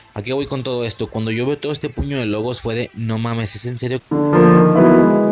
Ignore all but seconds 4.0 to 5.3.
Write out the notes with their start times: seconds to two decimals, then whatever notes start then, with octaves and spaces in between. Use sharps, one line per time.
4.11 D3
4.33 F3 A#3
4.54 D#3
4.75 F#3 B3 E4
4.97 G#3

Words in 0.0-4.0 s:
¿A qué voy con todo esto? Cuando yo veo todo este puño de logos fue de, no mames, ¿es en serio